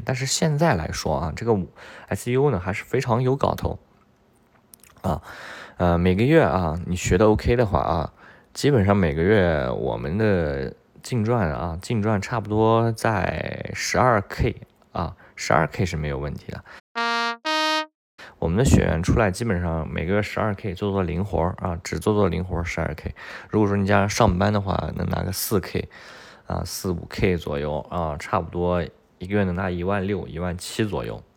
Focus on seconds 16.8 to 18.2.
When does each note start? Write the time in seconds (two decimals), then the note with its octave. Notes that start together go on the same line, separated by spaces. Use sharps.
16.96 A#3
17.45 D#4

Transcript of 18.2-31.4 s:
我们的学员出来基本上每个月十二 K 做做零活啊，只做做零活十二 K。如果说你加上上班的话，能拿个四 K 啊，四五 K 左右啊，差不多 一个月能拿一万六、一万七左右